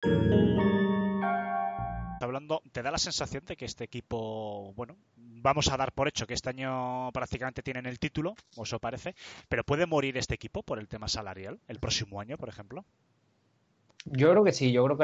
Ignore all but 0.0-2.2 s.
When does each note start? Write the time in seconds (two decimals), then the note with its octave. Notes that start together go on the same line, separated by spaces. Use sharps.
0.03 E2 A2 D3 F#3 A#4 G#6
0.32 G#2 B2 G#3
0.56 G3 D#5 A#5 C#6 A6
1.22 F5 G5 C#6
1.79 A#1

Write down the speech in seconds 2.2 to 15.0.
hablando, ¿te da la sensación de que este equipo, bueno, vamos a dar por hecho que este año prácticamente tienen el título, o eso parece, pero puede morir este equipo por el tema salarial el próximo año, por ejemplo? Yo creo que sí, yo creo que